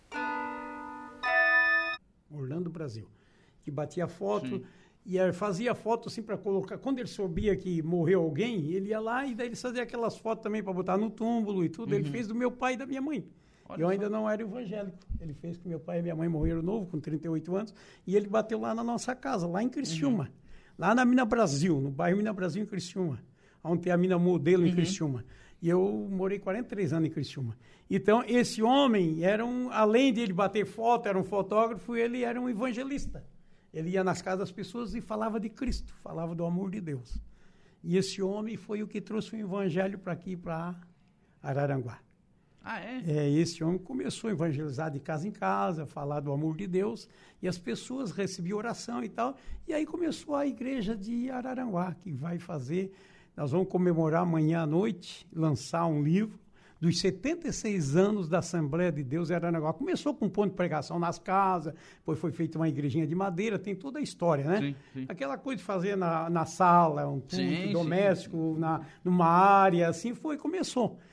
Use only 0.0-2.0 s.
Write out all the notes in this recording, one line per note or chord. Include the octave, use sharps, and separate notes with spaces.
B3 D4 A#4
E4 F#5 B5 D#6 A6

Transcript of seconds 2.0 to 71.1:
Orlando Brasil. Que batia foto Sim. e fazia foto assim para colocar. Quando ele sabia que morreu alguém, ele ia lá e daí ele fazia aquelas fotos também para botar no túmulo e tudo. Uhum. Ele fez do meu pai e da minha mãe. Olha eu ainda não era evangélico. Ele fez que meu pai e minha mãe morreram novo, com 38 anos, e ele bateu lá na nossa casa, lá em Criciúma. Uhum. Lá na Mina Brasil, no bairro Mina Brasil, em Criciúma onde tem a mina modelo em uhum. Criciúma. E eu morei 43 anos em Criciúma. Então, esse homem, era um, além de ele bater foto, era um fotógrafo, ele era um evangelista. Ele ia nas casas das pessoas e falava de Cristo, falava do amor de Deus. E esse homem foi o que trouxe o evangelho para aqui, para Araranguá. Ah, é? é? Esse homem começou a evangelizar de casa em casa, falar do amor de Deus, e as pessoas recebiam oração e tal. E aí começou a igreja de Araranguá, que vai fazer nós vamos comemorar amanhã à noite, lançar um livro dos 76 anos da Assembleia de Deus em Aranaguá. Começou com um ponto de pregação nas casas, depois foi feita uma igrejinha de madeira, tem toda a história, né? Sim, sim. Aquela coisa de fazer na, na sala, um culto sim, doméstico, Na, numa área, assim foi, começou,